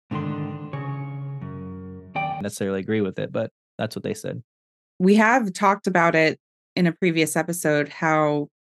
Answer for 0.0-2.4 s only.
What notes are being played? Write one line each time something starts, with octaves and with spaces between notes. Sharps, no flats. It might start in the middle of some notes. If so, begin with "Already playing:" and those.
G#2 D3 D#3 D4 C6
C#3 C#5
F#2
D#2 D5 G5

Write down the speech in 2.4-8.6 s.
necessarily agree with it, but that's what they said. We have talked about it in a previous episode how